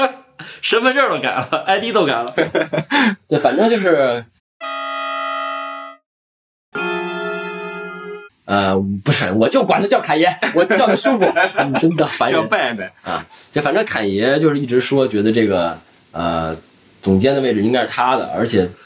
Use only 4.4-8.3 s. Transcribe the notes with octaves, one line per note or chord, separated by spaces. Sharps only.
C#4 D#5 E5
F3 F#3 C#4 G#4 E5 A5 F6 D#7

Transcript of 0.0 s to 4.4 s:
身份证都改了，ID 都改了。对，反正就是